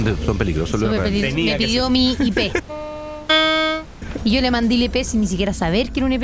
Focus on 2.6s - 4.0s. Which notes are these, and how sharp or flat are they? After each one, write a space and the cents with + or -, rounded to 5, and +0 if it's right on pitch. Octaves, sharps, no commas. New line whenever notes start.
D#4 -45
D#4 +20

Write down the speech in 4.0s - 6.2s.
Y yo le mandé el IP sin ni siquiera saber que era un IP.